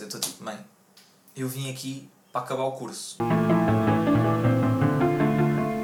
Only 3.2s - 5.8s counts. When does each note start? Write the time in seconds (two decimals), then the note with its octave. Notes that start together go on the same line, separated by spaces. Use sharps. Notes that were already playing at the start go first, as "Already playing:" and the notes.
Already playing: A#2 E3
3.30 E3 A3
3.49 F3 E4
3.68 A2 A3
3.87 A2 E3
4.07 D4
4.15 A#2
4.24 E3
4.44 A#2 C4
4.62 A2 C4
4.81 A#2 D3
5.00 C3 F4
5.20 D3 A3
5.38 D3 F4
5.58 A3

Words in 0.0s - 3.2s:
Eu estou tipo, mãe, eu vim aqui para acabar o curso.